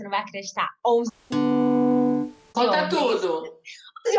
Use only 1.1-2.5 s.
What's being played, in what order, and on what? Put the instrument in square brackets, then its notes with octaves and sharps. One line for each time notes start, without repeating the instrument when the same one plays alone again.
[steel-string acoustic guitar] D3 [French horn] B3